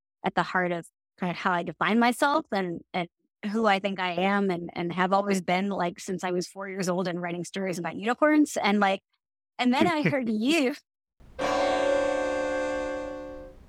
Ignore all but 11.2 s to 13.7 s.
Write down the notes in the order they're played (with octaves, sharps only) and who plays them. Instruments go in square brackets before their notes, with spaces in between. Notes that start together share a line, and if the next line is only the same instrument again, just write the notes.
[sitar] F#2 A2 A#3 [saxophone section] D4 F#4 C5